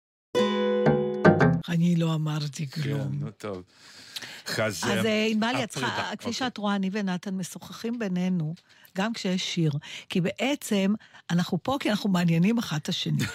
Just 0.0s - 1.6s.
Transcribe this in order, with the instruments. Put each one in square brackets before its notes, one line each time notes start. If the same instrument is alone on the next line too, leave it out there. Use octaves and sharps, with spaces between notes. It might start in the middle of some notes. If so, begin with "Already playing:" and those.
[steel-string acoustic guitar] G#3 F#4 B4
[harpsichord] D2
G2 D#3 F3
E2 C3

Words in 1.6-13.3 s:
אני לא אמרתי כן, כלום. נו טוב. אז אה, ענבל, הפרידה, כפי אוקיי. שאת רואה, אני ונתן משוחחים בינינו, גם כשיש שיר. כי בעצם, אנחנו פה כי אנחנו מעניינים אחת את השני.